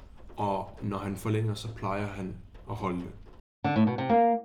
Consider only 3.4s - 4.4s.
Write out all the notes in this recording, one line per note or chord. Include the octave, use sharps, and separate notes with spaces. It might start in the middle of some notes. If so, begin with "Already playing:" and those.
D3
A2
B2
C3
A#3